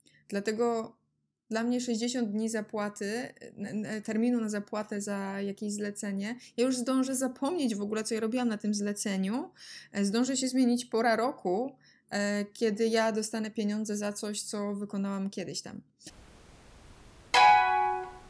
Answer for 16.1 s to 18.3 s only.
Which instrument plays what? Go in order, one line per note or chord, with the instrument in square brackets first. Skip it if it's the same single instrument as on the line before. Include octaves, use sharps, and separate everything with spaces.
[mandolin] F#4 G#5 B5